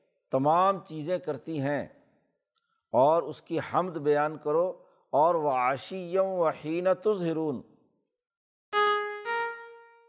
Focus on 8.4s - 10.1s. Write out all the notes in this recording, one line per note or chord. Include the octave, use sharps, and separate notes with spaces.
G#4
A#4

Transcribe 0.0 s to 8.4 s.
تمام چیزیں کرتی ہیں۔ اور اس کی حمد بیان کرو۔ اور وہ عاشیم و حینت ہرون